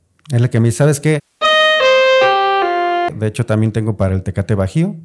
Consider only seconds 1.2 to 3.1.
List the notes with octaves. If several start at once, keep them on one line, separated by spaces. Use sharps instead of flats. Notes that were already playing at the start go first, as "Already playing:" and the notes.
D#5
C5
G4
F4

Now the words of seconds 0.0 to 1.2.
es el que me dice, ¿sabes qué?